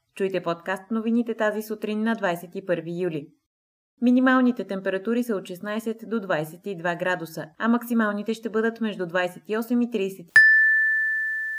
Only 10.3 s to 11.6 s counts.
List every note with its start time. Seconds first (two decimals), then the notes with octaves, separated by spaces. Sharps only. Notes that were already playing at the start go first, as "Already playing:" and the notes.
10.36 A6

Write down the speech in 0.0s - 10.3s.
Чуйте подкаст новините тази сутрин на 21 юли. Минималните температури са от 16 до 22 градуса, а максималните ще бъдат между 28 и